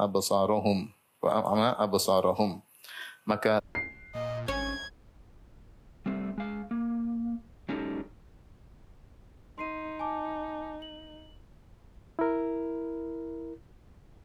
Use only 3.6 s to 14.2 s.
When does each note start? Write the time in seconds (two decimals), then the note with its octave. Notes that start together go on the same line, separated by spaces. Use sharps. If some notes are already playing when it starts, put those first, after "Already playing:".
3.75 C7
4.15 A#2 D#5
4.48 G#1 C#4 G#6
6.06 G3 A3 C4
6.38 G#3 F5
6.71 A#3
7.69 F#3 G#3 C#4 D#4 G4 A4
9.58 D#4 C6 C7 D#7
9.99 G#5 A5 D6
10.82 F#7
12.19 E4 A#4